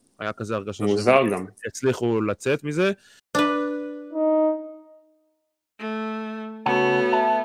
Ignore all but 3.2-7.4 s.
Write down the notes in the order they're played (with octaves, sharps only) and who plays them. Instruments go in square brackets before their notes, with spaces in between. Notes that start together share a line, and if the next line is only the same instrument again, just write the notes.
[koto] D4 B4
[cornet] D#4
[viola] A3
[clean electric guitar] C#3 F#5 A5 [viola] A3 B3 [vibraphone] F#4 C#5
[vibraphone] E5 [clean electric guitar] A5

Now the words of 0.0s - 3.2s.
היה כזה הרגשה שהם הצליחו לצאת מזה.